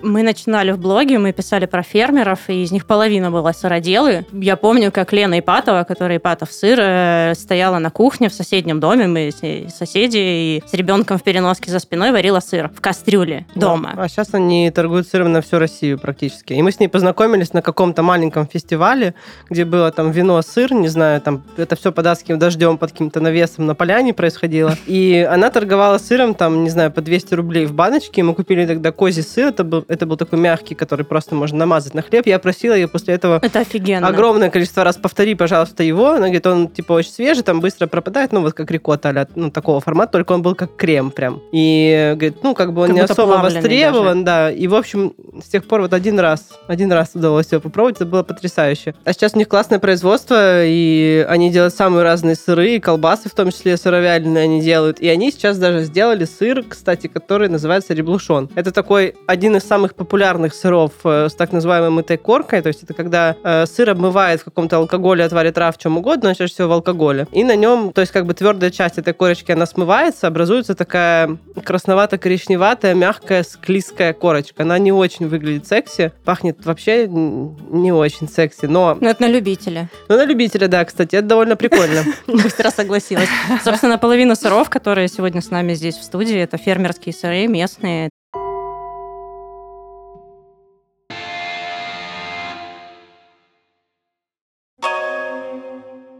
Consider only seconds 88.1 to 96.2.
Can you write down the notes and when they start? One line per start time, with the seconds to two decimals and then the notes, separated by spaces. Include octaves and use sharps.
88.34 G1 G4 F5 B5
91.11 F4 A4
94.82 C4 F#4 C#5 D#5 A#5 G#6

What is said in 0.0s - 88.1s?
Мы начинали в блоге, мы писали про фермеров, и из них половина была сыроделы. Я помню, как Лена Ипатова, которая Ипатов сыр, э, стояла на кухне в соседнем доме, мы с ней соседи, и с ребенком в переноске за спиной варила сыр в кастрюле дома. А сейчас они торгуют сыром на всю Россию практически. И мы с ней познакомились на каком-то маленьком фестивале, где было там вино, сыр, не знаю, там это все под адским дождем, под каким-то навесом на поляне происходило. И она торговала сыром там, не знаю, по 200 рублей в баночке. Мы купили тогда козий сыр, это был, это был такой мягкий, который просто можно намазать на хлеб. Я просила ее после этого Это офигенно. огромное количество раз повтори, пожалуйста, его. Она говорит, он типа очень свежий, там быстро пропадает, ну вот как рикотта, а-ля, ну такого формата, только он был как крем прям. И говорит, ну как бы он Как не особо востребован, да. И в общем с тех пор вот один раз, один раз удалось его попробовать, это было потрясающе. А сейчас у них классное производство, и они делают самые разные сыры, и колбасы в том числе сыровяленые они делают. И они сейчас даже сделали сыр, кстати, который называется реблушон. Это такой один из самых популярных сыров э, с так называемой мытой коркой, то есть это когда э, сыр обмывает в каком-то алкоголе, отваре трав, чем угодно, но чаще всего в алкоголе. И на нем, то есть как бы твердая часть этой корочки, она смывается, образуется такая красновато-коричневатая, мягкая, склизкая корочка. Она не очень выглядит секси, пахнет вообще не очень секси, но... Ну, это на любителя. Ну, на любителя, да, кстати, это довольно прикольно. Быстро согласилась. Собственно, половина сыров, которые сегодня с нами здесь в студии, это фермерские сыры местные.